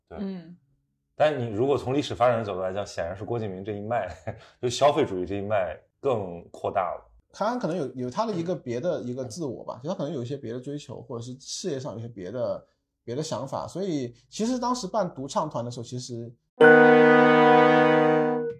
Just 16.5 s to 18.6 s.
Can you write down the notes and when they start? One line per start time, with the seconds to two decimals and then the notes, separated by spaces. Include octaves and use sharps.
16.61 D#3 B3 A#4 F#6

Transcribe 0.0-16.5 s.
对，嗯。但你如果从历史发展的角度来讲，显然是郭敬明这一脉，就消费主义这一脉。更扩大了，韩寒可能有有他的一个别的一个自我吧，就他可能有一些别的追求，或者是事业上有些别的别的想法，所以其实当时办独唱团的时候，其实